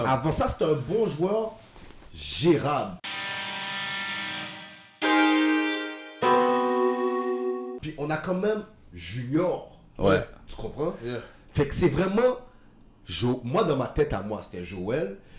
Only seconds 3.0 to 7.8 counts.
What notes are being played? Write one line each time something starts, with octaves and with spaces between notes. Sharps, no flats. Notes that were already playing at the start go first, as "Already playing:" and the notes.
G3 D#4
D#4 G4 G#4 A#4 C5
B3 C4 F#4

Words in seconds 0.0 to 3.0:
Avant ça, c'était un bon joueur gérable.